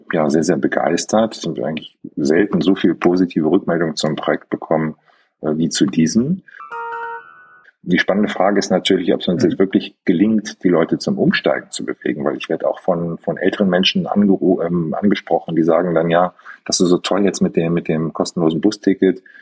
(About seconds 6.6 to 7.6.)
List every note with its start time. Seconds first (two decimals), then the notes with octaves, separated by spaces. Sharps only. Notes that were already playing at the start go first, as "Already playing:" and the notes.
Already playing: C#6 D6 E6
6.72 A#4 D#6 F6
6.92 E6 F#6
7.03 F#6